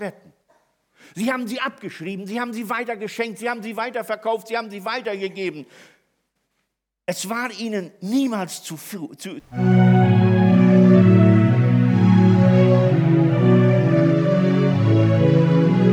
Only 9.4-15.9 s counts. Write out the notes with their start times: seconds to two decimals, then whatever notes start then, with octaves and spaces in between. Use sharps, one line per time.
9.50 B2 F#3 F#5
9.97 A2 F#3 G#5
10.44 B2 F#3 D5
10.91 A2 F#3 E5
11.38 B2 F#3
11.85 A2 F#3 G#5
12.32 B2 F#3 C#5
12.79 C#3 E3
13.26 B2 F#3 D5
13.73 C#3 E3 D5
14.20 C#3 F#3
14.67 A2 E3 C#5
15.14 C#3 E3 B4
15.61 B2 F#3 G#4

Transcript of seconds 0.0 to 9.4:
retten. Sie haben sie abgeschrieben, sie haben sie weitergeschenkt, sie haben sie weiterverkauft, sie haben sie weitergegeben. Es war ihnen niemals zu, zu,